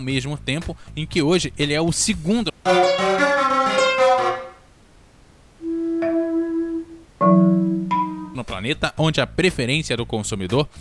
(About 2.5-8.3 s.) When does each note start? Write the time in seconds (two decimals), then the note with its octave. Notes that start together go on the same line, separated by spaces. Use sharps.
2.65 F3
2.83 C#5
2.98 F#3
3.18 C#4
3.37 C4
3.50 C4
3.66 G3
3.78 C5
3.98 B3
4.18 A#2
5.60 E4
6.02 E5
7.21 E3 F#3 E4
7.91 D#4 B5